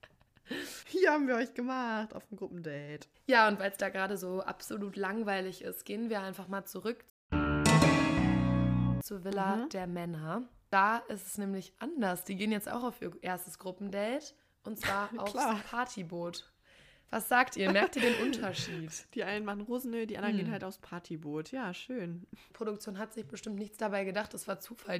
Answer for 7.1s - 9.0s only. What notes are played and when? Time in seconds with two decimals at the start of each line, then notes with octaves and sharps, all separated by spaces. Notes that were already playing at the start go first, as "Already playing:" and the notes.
7.32 D2 D3
7.66 E2 D#3 A3
7.82 C3 C#4 D#4 C#5 D7
8.17 B1